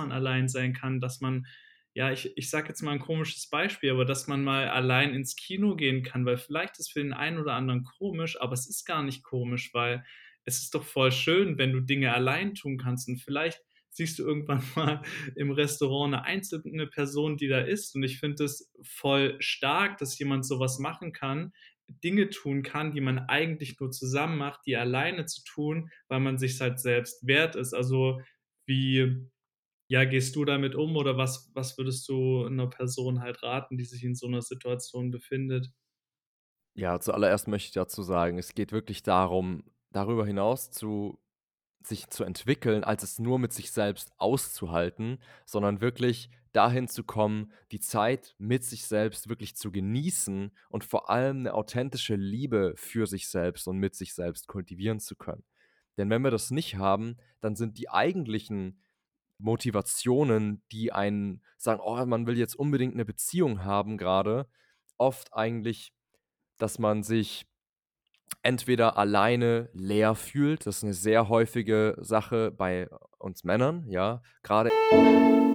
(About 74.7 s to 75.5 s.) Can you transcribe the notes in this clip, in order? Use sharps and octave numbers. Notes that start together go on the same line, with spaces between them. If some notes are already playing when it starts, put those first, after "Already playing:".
Already playing: A4
A#3 C#4 E4 A#4 E5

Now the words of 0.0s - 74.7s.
man allein sein kann, dass man ja, ich, ich sage jetzt mal ein komisches Beispiel, aber dass man mal allein ins Kino gehen kann, weil vielleicht ist für den einen oder anderen komisch, aber es ist gar nicht komisch, weil es ist doch voll schön, wenn du Dinge allein tun kannst und vielleicht siehst du irgendwann mal im Restaurant eine einzelne Person, die da ist und ich finde es voll stark, dass jemand sowas machen kann, Dinge tun kann, die man eigentlich nur zusammen macht, die alleine zu tun, weil man sich halt selbst wert ist. Also wie ja, gehst du damit um oder was, was würdest du einer Person halt raten, die sich in so einer Situation befindet? Ja, zuallererst möchte ich dazu sagen, es geht wirklich darum, darüber hinaus zu sich zu entwickeln, als es nur mit sich selbst auszuhalten, sondern wirklich dahin zu kommen, die Zeit mit sich selbst wirklich zu genießen und vor allem eine authentische Liebe für sich selbst und mit sich selbst kultivieren zu können. Denn wenn wir das nicht haben, dann sind die eigentlichen Motivationen, die einen sagen, oh, man will jetzt unbedingt eine Beziehung haben gerade, oft eigentlich, dass man sich entweder alleine leer fühlt, das ist eine sehr häufige Sache bei uns Männern, ja, gerade